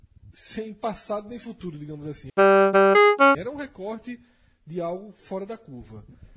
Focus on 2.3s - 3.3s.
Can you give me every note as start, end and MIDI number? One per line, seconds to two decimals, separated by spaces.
2.38 2.67 55
2.74 2.93 55
2.95 3.10 68
3.20 3.32 61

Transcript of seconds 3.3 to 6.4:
Era um recorte de algo fora da curva.